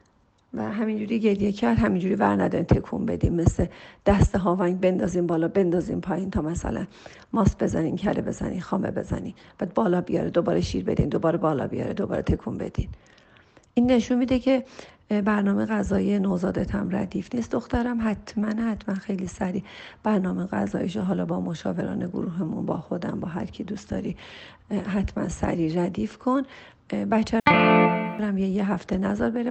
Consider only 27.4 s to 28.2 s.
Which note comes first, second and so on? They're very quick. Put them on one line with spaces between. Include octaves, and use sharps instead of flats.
D4 F3 A3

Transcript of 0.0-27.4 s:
و همینجوری گریه کرد همینجوری ور نداریم تکون بدیم مثل دست هاونگ بندازیم بالا بندازیم پایین تا مثلا ماست بزنین کله بزنین خامه بزنین. بعد بالا بیاره دوباره شیر بدین دوباره بالا بیاره دوباره تکون بدین. این نشون میده که برنامه غذایی نوزادت هم ردیف نیست. دخترم حتما حتما خیلی سریع برنامه غذایش حالا با مشاوران گروهمون با خودم با هر کی دوست داری حتما سریع ردیف کن. بچه